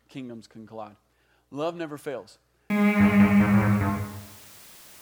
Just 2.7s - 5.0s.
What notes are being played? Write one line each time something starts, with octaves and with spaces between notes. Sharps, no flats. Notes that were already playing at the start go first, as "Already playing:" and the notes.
Already playing: G#3
G2
G2
G#2
A2
G#2
G2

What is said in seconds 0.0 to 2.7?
kingdoms can collide. Love never fails.